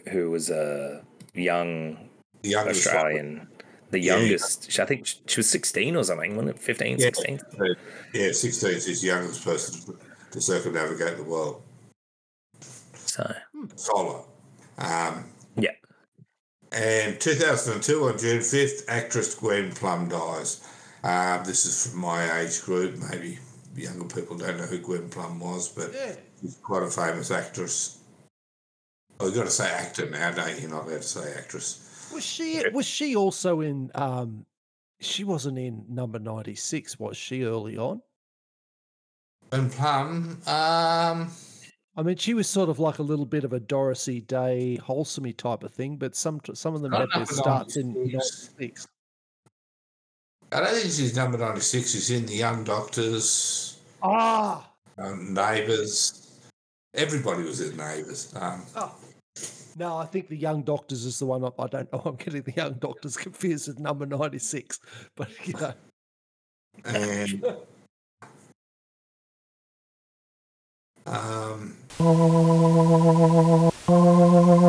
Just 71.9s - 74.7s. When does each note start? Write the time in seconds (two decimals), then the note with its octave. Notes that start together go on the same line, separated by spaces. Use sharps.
72.00 E3
73.88 F3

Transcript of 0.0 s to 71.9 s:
who was a young The one. Australian, the Yeah. youngest. she- I think she she was sixteen or something, wasn't it? 15, Yeah. 16? Yeah, 16 is the youngest person to circumnavigate the world. So Solid. Um, yeah, And 2002, on June 5th, actress Gwen Plumb dies. Um, this is from my age group. Maybe younger people don't know who Gwen Plumb was, but Yeah. she's quite a famous actress. Oh, you've got to say actor now, don't you? You're not allowed to say actress. Was she was she also in um she wasn't in number 96 was she early on? Gwen Plumb, um, I mean she was sort of like a little bit of a Dorothy Day wholesomey type of thing, but some some of them I had their starts in 96. 96. I don't think she's number 96. She's in The Young Doctors, Ah, um, Neighbours. Everybody was in Neighbours. Um, oh. No, I think the Young Doctors is the one. I, I don't know. I'm getting the Young Doctors confused with number 96. But you know, and um,